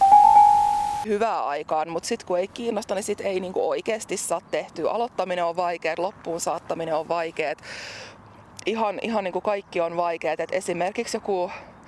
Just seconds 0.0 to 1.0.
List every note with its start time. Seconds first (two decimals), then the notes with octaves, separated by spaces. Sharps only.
0.01 G5
0.12 G#5
0.24 A5
0.36 G#5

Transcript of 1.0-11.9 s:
hyvää aikaan, mutta sitten kun ei kiinnosta, niin sitten ei niinku oikeasti saa tehtyä. Aloittaminen on vaikea, loppuun saattaminen on vaikea. Ihan, ihan niin kuin kaikki on vaikeaa. esimerkiksi joku,